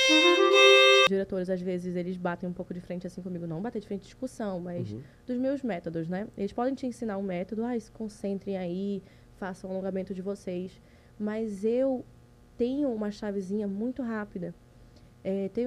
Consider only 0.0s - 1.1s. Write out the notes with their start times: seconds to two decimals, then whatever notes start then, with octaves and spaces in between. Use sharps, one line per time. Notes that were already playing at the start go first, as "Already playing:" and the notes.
Already playing: C5
0.09 D#4
0.23 F4
0.38 G4
0.52 G4 C5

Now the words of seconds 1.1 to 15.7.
diretores, às vezes, eles batem um pouco de frente assim comigo. Não bater de frente de discussão, mas Uhum. dos meus métodos, né? Eles podem te ensinar um método, ah, se concentrem aí, façam o alongamento de vocês. Mas eu tenho uma chavezinha muito rápida. É, teve